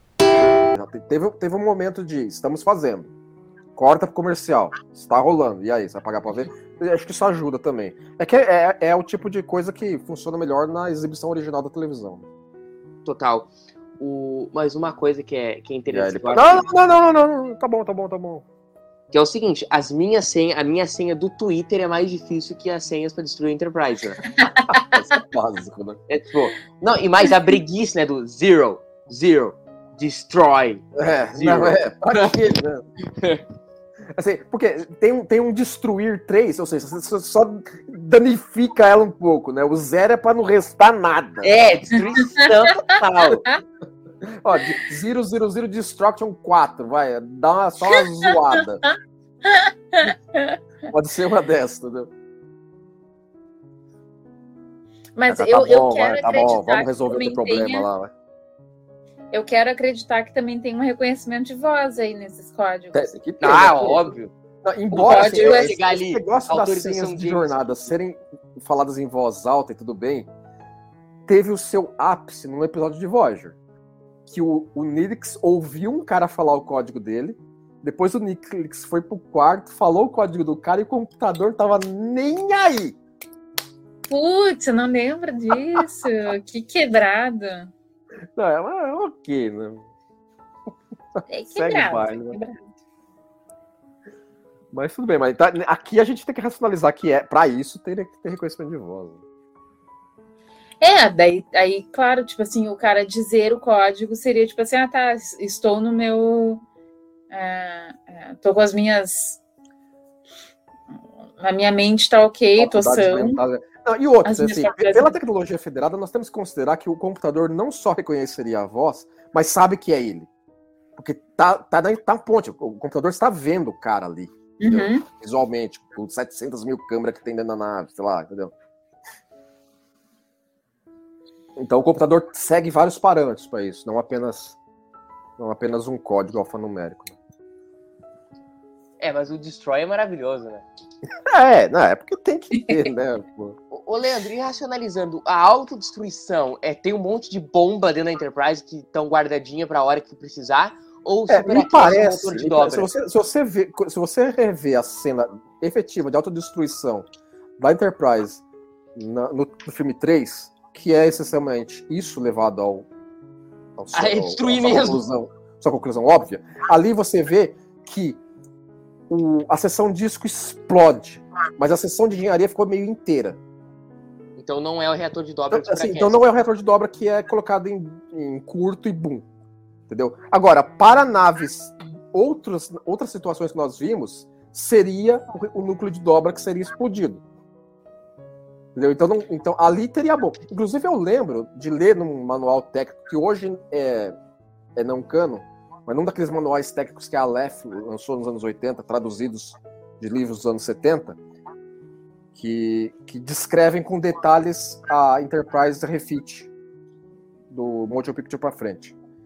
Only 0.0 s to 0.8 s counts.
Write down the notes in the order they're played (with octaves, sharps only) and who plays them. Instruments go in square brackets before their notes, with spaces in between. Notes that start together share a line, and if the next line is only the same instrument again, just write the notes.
[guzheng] E4 [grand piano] G4
[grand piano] G4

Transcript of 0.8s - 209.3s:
Já te- teve, teve um momento de estamos fazendo. Corta pro comercial. Está rolando. E aí, você vai pagar pra ver? Eu acho que isso ajuda também. É que é, é o tipo de coisa que funciona melhor na exibição original da televisão. Total. O... Mas uma coisa que é, que é interessante. não, não, não, não, não, tá bom, tá bom, tá bom. Que é o seguinte, as minhas senha, a minha senha do Twitter é mais difícil que as senhas pra destruir a Enterprise, né? Isso é básico, né? É tipo, não, e mais a breguice, né, do zero, zero, destroy. É, Zero. não, é, pra quê, né? Assim, porque tem um, tem um destruir 3, ou seja, você só danifica ela um pouco, né? O zero é pra não restar nada. É, destruição total. Ó, de- zero, zero, zero, destruction 4, vai, dá uma, só uma zoada. Pode ser uma dessas, entendeu? Mas tá eu, eu bom, quero vai, tá bom, vamos resolver o problema tenha- lá, vai. Eu quero acreditar que também tem um reconhecimento de voz aí nesses códigos. Que ter, né? Ah, Pô, óbvio. Não, Embora assim, código é esse, esse negócio das senhas de de- jornada serem faladas em voz alta e tudo bem, teve o seu ápice num episódio de Voyager. Que o, o Nilix ouviu um cara falar o código dele, depois o Nilix foi pro quarto, falou o código do cara e o computador tava nem aí. Putz, eu não lembro disso. que quebrado. Não, é, é ok, né? É Segue o baile, né? quebrado. Mas tudo bem, mas tá- aqui a gente tem que racionalizar que é para isso teria que ter reconhecimento de voz. né? É, daí, aí, claro, tipo assim, o cara dizer o código seria tipo assim, ah, tá, estou no meu. é, tô com as minhas. A minha mente tá ok, tô Faculdades sã. Não, e outra, As assim, pela tecnologia federada, nós temos que considerar que o computador não só reconheceria a voz, mas sabe que é ele. Porque tá, tá, tá na ponte, o computador está vendo o cara ali, Uhum. visualmente, com 700 mil câmeras que tem dentro da nave, sei lá, entendeu? Então o computador segue vários parâmetros para isso, não apenas, não apenas um código alfanumérico. É, mas o Destroy é maravilhoso, né? É, não, é porque tem que ter, né? pô. Ô, Leandro, e racionalizando, a autodestruição é tem um monte de bomba dentro da Enterprise que estão guardadinha pra hora que precisar? Ou É, me parece. motor de me parece- Se você, se, você vê, se você rever a cena efetiva de autodestruição da Enterprise na- no, no filme 3, que é essencialmente isso levado ao. ao ao- destruir à sua mesmo. Conclusão, sua conclusão óbvia. Ali você vê que o- a seção disco explode, mas a seção de engenharia ficou meio inteira. Então não é o reator de dobra que Então, assim, então não é o reator de dobra que é colocado em, em curto e boom. Entendeu? Agora, para naves, outros, outras situações que nós vimos, seria o, o núcleo de dobra que seria explodido. Entendeu? Então, não- então ali teria bom. Inclusive, eu lembro de ler num manual técnico que hoje é, é não cano, mas num daqueles manuais técnicos que a Aleph lançou nos anos 80, traduzidos de livros dos anos 70, que, que descrevem com detalhes a Enterprise refit do Motion Picture para frente.